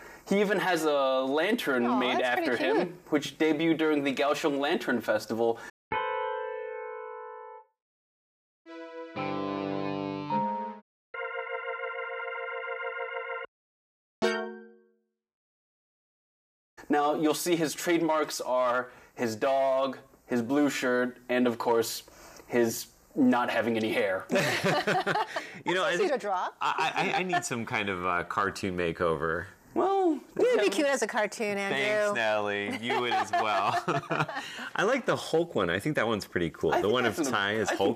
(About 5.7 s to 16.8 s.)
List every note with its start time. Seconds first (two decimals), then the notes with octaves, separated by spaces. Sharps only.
5.92 A4 B4 C5
8.65 E4 B4
9.17 G2 D3 C5 G5 E6
10.30 G#3 A3 C5 A#5
11.14 A#4 C5 F5
14.22 A3 F#4 A#4 G6